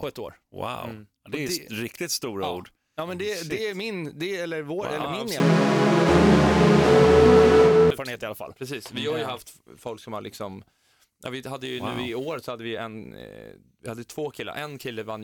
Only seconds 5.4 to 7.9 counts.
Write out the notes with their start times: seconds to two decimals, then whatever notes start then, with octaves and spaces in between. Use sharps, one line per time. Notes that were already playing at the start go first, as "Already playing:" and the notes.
Already playing: C#3 E3 G#3
5.48 F#4
5.68 F#4
5.87 F4
6.06 D#2 D3 F3 G#3 F4
6.21 G4
6.32 F#4
6.57 G#4
6.83 D#2 C#3 F#3 B3 A4
7.60 E2